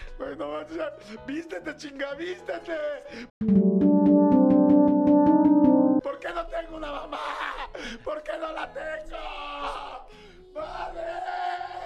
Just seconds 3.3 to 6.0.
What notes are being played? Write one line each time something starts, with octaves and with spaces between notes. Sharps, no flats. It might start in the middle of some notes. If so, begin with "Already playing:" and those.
A3
G3
F#3
D4
D4
C4
D4
D4
D4
D4
D#4
D4
C4